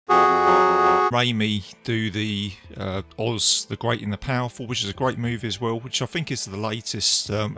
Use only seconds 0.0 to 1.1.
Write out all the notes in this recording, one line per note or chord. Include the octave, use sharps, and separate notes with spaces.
F2 F#4 G#4
F2
F#3
F2
F#3